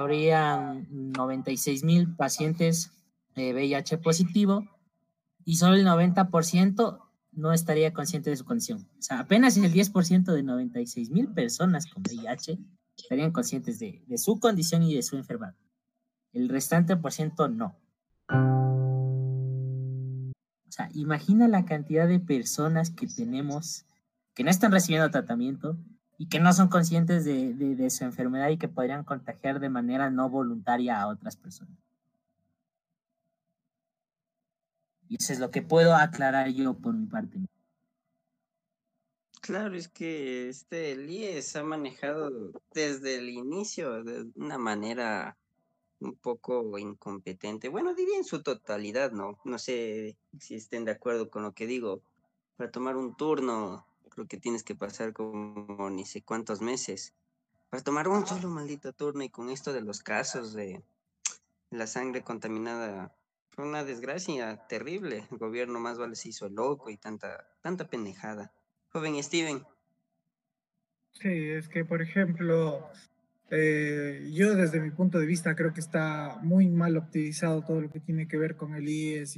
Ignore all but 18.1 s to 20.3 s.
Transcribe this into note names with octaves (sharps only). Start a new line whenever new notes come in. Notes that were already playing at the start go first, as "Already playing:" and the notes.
C3 C4 D4 F#6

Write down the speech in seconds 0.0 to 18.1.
habrían 96 mil pacientes eh, VIH positivo y solo el 90% no estaría consciente de su condición. O sea, apenas el 10% de 96 mil personas con VIH estarían conscientes de, de su condición y de su enfermedad. El restante por ciento no.